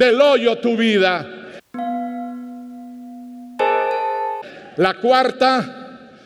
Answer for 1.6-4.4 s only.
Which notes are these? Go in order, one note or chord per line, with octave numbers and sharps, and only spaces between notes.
B3 F5
G#4 A#4 C5 D#5 G#5 A5
A5